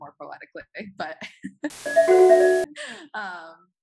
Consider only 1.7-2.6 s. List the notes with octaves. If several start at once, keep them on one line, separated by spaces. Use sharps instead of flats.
D4 D5
E5
F#4 A4 C5 F#5
F#4 F#5
D4 E5
D5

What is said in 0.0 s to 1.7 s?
more poetically, but